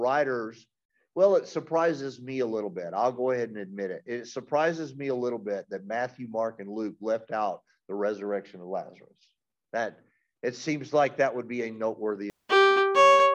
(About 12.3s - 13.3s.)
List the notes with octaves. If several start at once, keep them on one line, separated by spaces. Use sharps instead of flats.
G4
C#5